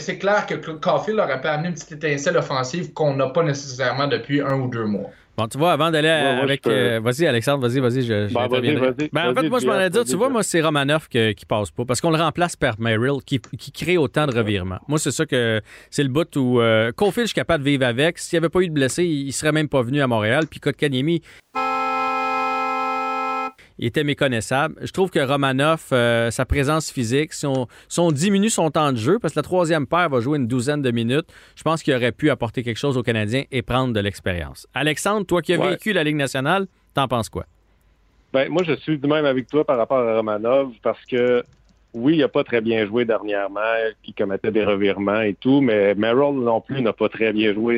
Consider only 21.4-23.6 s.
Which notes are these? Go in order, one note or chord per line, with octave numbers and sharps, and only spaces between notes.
C4 A4 G#5 C6